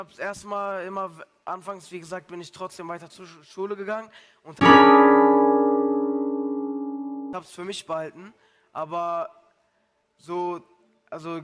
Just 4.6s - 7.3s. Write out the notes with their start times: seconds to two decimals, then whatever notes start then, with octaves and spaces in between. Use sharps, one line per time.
4.61 C#4 D4 G#4 A#4 B5